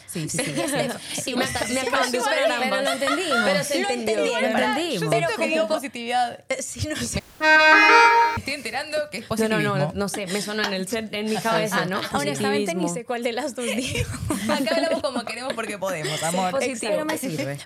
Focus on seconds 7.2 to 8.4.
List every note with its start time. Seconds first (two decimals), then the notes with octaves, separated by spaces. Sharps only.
7.42 D#4
7.58 D#4
7.74 G#4
7.89 A#4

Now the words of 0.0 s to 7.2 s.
Sí, sí, sí. Sí, me, está- me acaban de esperar, Pero lo entendimos. Pero se Lo entendió. Lo entendimos. Pero como como positividad. Sí, no Me sé.